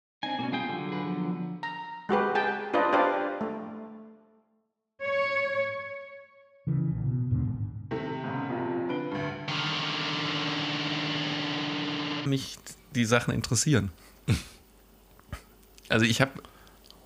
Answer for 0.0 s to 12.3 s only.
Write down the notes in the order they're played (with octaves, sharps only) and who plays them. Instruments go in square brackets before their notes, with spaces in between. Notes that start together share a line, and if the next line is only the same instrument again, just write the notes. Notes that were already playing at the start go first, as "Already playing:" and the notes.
[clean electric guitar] C4 D4 D#4 [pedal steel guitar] G#5
[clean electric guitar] B2 [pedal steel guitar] A#3 C#4
[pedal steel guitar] G3 G#4 G5 [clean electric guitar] F4
[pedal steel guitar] D3 F#3
[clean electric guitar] G#4 B4
F3 B3
[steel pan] A#5
G#3 F#4 G4 B4
G#4 G5 A5
D4 F4 B4 D5 D#5
D4 G4 B4 C5 D5 F5
A3
[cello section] C#5
[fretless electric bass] C#3 E3
A#1
B2
D#2 G#2 B2 D3
G#1
[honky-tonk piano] C3 D#3 A3
[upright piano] G#2 C#3
B1 F2 A#2
[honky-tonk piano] D3 [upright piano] B4 D7 G7
[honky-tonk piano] D2 G2
[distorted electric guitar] D3 D#3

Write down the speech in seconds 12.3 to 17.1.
mich die Sachen interessieren. Also ich habe